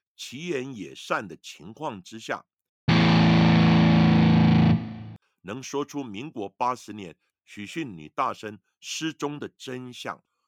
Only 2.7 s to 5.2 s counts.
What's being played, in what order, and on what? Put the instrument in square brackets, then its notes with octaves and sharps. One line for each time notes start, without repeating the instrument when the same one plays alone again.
[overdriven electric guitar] E2 A2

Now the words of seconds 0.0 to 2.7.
其言也善的情况之下，